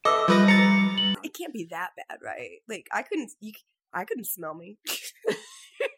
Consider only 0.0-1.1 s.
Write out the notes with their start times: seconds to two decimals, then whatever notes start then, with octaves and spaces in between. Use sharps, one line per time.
0.05 A4 B4 D#5 E5 D6 E6
0.28 F3 G3 B4 A#6
0.48 A#5 A6 C#7
0.98 F#7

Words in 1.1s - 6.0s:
down. it can't be that bad, right? Like I couldn't, you, I couldn't smell me.